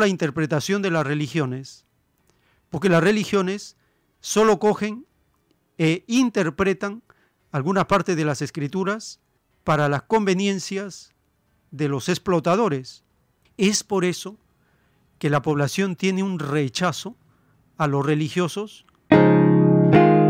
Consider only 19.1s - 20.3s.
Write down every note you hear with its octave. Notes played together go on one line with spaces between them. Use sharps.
C#3 F3 G#3 D#4
D#3 G#3 F4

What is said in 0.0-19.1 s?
la interpretación de las religiones. Porque las religiones solo cogen e interpretan algunas partes de las escrituras para las conveniencias de los explotadores. Es por eso que la población tiene un rechazo a los religiosos